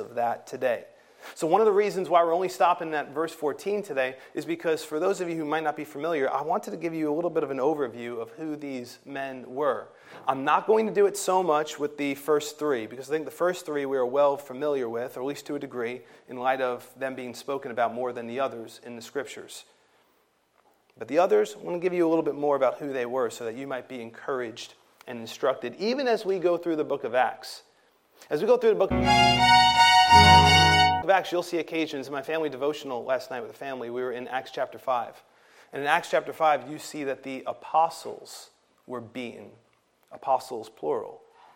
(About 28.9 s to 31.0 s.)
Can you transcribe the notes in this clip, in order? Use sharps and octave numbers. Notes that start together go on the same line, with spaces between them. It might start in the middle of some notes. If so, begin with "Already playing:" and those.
Already playing: C#2 B2 F#3
F5 G#5
F#5 A#5
F#5 A#5
F2 D#3 G#3 F#5 A#5
F#5 A#5